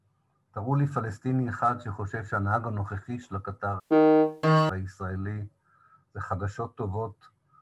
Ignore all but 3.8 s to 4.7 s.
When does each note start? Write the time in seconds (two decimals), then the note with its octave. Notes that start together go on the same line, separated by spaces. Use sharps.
3.91 D#3
4.43 D#3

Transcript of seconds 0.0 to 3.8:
תראו לי פלסטיני אחד שחושב שהנהג הנוכחי של הקטר